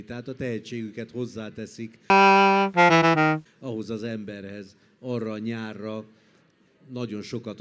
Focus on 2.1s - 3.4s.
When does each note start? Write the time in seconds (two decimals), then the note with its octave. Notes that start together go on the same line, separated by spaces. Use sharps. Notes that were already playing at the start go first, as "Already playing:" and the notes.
Already playing: G3
2.77 F3
2.90 E3
3.03 E3
3.16 D#3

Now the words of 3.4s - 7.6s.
ahhoz az emberhez, arra a nyárra, nagyon sokat